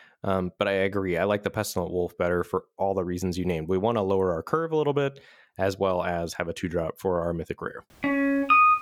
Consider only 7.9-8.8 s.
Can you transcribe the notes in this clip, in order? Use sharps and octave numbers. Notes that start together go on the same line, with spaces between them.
C#4
D#6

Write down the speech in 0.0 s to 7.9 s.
Um, but I agree. I like the Pestilent Wolf better for all the reasons you named. We want to lower our curve a little bit, as well as have a two drop for our Mythic Rare.